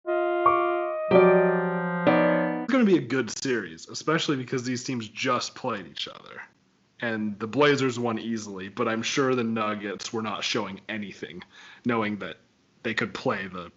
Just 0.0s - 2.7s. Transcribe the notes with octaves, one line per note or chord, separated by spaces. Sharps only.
F4 D#5
C#6 D6
F3 F#3 G4 D5
B3 D#4 C#5 D5